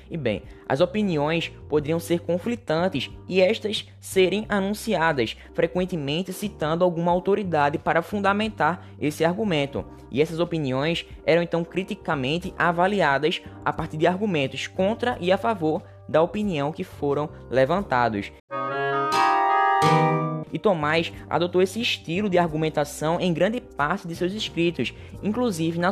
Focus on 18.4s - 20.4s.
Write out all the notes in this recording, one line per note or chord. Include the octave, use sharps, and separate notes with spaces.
C3 D#4 C#5
C#3 C#4
D#4
E4 F4 G4 C#5 A#5
G#4
D#3 E3 B3 D6